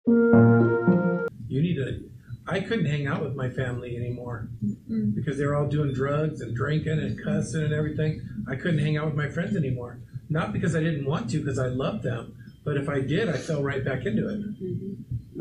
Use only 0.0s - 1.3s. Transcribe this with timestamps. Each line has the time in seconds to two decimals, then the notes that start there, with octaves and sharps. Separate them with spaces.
0.07 A#3 A#4
0.33 A#2
0.60 F4
0.87 F3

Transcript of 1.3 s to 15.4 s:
you need to. I couldn't hang out with my family anymore mm-hmm. because they're all doing drugs and drinking and cussing and everything. I couldn't hang out with my friends anymore. Not because I didn't want to, because I loved them, but if I did, I fell right back into it. Mm-hmm.